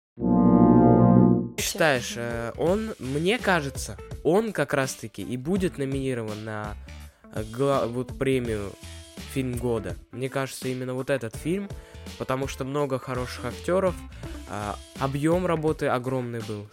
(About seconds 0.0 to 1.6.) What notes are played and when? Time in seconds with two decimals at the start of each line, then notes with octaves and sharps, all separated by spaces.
0.19 B1 A#2 F3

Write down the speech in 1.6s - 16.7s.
ты считаешь, э, он, мне кажется, он как раз-таки и будет номинирован на э, вот премию фильм года. Мне кажется, именно вот этот фильм, потому что много хороших актеров, а, объем работы огромный был.